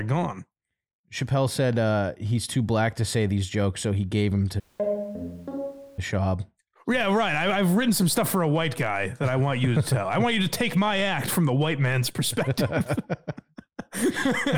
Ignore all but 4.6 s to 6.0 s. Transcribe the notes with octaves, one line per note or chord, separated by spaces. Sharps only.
G#3
F2
C#4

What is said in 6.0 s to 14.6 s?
Schaub. Yeah, right. I, I've written some stuff for a white guy that I want you to tell. I want you to take my act from the white man's perspective.